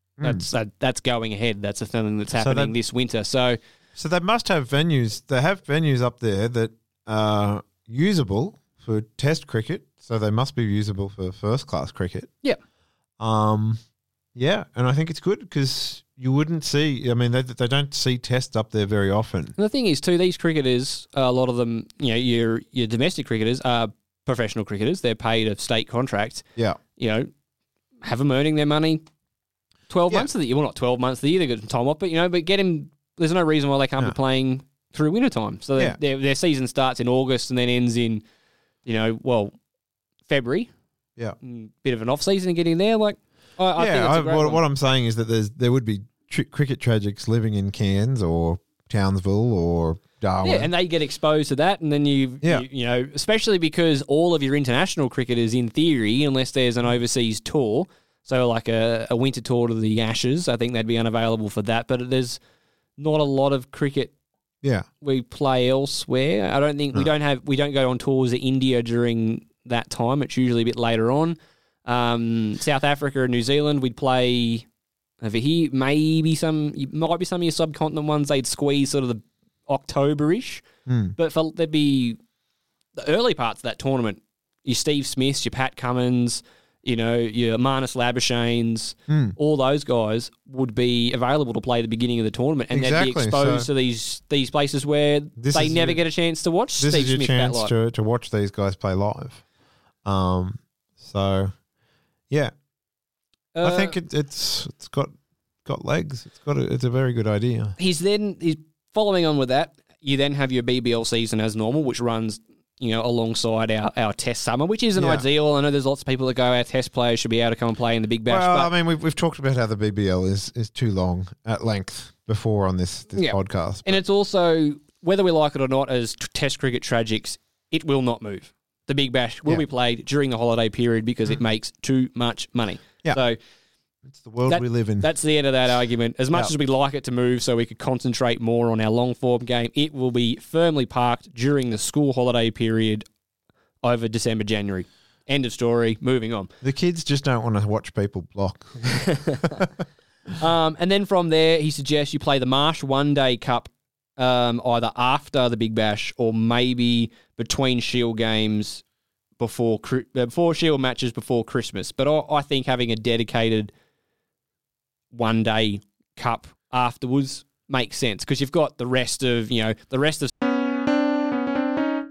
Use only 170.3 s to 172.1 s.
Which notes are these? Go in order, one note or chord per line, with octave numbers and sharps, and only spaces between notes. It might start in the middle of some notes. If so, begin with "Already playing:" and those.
B3 C#4
C4 D4
B3 C#4
C#4
C4 D4
C#4 D#4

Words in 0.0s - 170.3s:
Mm. That's that, that's going ahead. That's a thing that's So happening that- this winter. So So they must have venues. They have venues up there that are usable for Test cricket. So they must be usable for first class cricket. Yeah. Um, yeah, and I think it's good because you wouldn't see. I mean, they, they don't see tests up there very often. And the thing is, too, these cricketers, a lot of them, you know, your your domestic cricketers are professional cricketers. They're paid a state contract. Yeah. You know, have them earning their money twelve Yeah. months of the year. Well, not twelve months of the year. They got some time off, but you know, but get him. There's no reason why they can't No. be playing through winter time. So their- Yeah. their their season starts in August and then ends in, you know, well, February. Yeah. Mm, Bit of an off season getting there. Like, I, I think yeah, I, what, what I'm saying is that there's there would be tr- cricket tragics living in Cairns or Townsville or Darwin. Yeah, and they get exposed to that, and then you, Yeah. you, you know, especially because all of your international cricketers, in theory, unless there's an overseas tour, so like a, a winter tour to the Ashes, I think they'd be unavailable for that. But there's not a lot of cricket yeah, we play elsewhere. I don't think we don't have we don't go on tours to India during that time. It's usually a bit later on. Um, South Africa and New Zealand, we'd play over here. Maybe some might be some of your subcontinent ones. They'd squeeze sort of the October-ish, Hmm. but for, there'd be the early parts of that tournament. Your Steve Smiths, your Pat Cummins, you know, your Marnus Labuschagnes, Hmm. all those guys would be available to play the beginning of the tournament, and they'd be exposed so- to these these places where This they never your- get a chance to watch this Steve is your Smith chance to, to watch these guys play live. Um, so yeah, I Uh, think it, it's it's got got legs. It's got a, it's a very good idea. He's then he's following on with that. You then have your BBL season as normal, which runs you know alongside our, our Test summer, which isn't Yeah. ideal. I know there's lots of people that go our Test players should be able to come and play in the Big Bash. well, but I mean, we've we've talked about how the BBL is is too long at length before on this this Yeah. podcast. And it's also whether we like it or not, as t- Test cricket tragics, it will not move. The Big Bash will Yeah. be played during the holiday period because it makes too much money. Yeah. So It's the world that- we live in. That's the end of that argument. As much Yeah. as we'd like it to move so we could concentrate more on our long form game, it will be firmly parked during the school holiday period over December, January. End of story. Moving on. the kids just don't want to watch people block. Um, and then from there, he suggests you play the Marsh One Day Cup um, either after the Big Bash or maybe between Shield games before uh, before Shield matches before Christmas. But I, I think having a dedicated one day cup afterwards makes sense because you've got the rest of you know the rest of